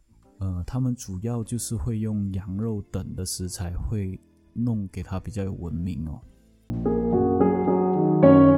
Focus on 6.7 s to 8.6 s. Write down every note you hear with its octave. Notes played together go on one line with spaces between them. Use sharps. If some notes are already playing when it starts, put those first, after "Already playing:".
Already playing: A#1
A#3 G#4
F#2 F#4
F#3 G#4
F#3 G#4
D#3
F#2 C#4 C#5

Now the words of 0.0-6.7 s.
呃，他们主要就是会用羊肉等的食材，会弄给它比较有文明哦。